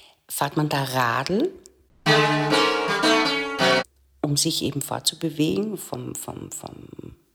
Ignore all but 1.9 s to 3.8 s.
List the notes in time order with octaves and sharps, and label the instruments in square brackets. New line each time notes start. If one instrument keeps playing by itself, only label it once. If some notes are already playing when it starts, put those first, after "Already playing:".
[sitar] D3 G#3 A3
G#2 C#4 A#4
G3
A3 B3 D#4
C#4
B2 F#3 C#4